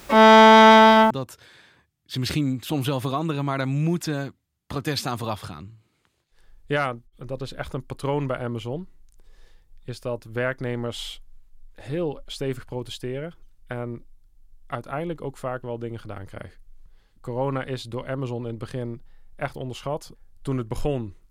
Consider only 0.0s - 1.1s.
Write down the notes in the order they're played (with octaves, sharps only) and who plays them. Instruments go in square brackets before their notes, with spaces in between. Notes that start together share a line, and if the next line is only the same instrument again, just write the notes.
[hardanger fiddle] A3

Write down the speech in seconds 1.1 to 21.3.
Dat ze misschien soms wel veranderen, maar daar moeten protesten aan vooraf gaan? Ja, dat is echt een patroon bij Amazon. Is dat werknemers heel stevig protesteren en uiteindelijk ook vaak wel dingen gedaan krijgen. Corona is door Amazon in het begin echt onderschat. Toen het begon,